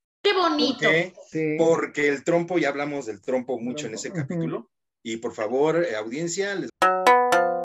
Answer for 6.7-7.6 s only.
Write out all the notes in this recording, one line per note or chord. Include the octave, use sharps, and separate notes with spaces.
F#3
B3
F3